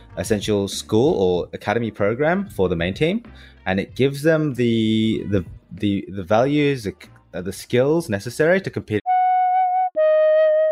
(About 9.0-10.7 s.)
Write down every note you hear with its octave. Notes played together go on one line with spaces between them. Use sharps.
F#5
D#5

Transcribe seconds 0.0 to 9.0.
essential school or academy program for the main team, and it gives them the the the, the values, the, the skills necessary to compete